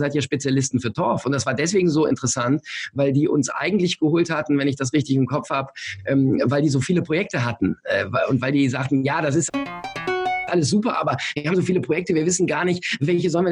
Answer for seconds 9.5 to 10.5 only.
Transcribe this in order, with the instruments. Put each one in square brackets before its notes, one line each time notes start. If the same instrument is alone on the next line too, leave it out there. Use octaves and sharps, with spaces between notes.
[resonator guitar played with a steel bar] C#4
F3
G5
E3
F#4
F#5